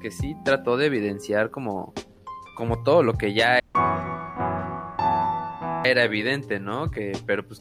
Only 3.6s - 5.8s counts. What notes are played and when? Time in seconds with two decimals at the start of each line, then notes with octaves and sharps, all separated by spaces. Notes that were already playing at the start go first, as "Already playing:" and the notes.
3.75 F#2 E3 B3 C#6
4.36 F#2 E3 B3
4.99 F#2 E3 B3 A5
5.61 E3 B3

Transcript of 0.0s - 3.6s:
que sí trató de evidenciar como, como todo lo que ya